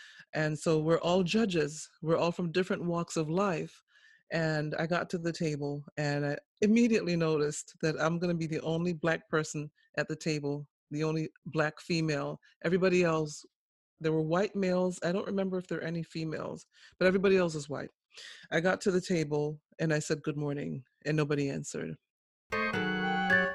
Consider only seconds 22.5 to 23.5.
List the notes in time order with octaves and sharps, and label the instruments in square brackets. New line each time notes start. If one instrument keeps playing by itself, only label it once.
[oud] A3 [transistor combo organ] C5 D#5 C#6
[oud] D#3 G#4 A4 [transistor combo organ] F#3 F#5
[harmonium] G5
[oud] G4 [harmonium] C#5 [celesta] G#6 A6